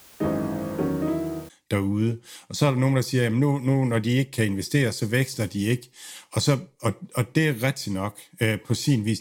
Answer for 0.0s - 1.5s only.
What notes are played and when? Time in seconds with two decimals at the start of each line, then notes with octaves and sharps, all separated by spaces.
0.20 G#1 F#2 E3 G#3 D#4
0.78 E2 D#3 F#3 C#4
1.02 D#4
1.08 E4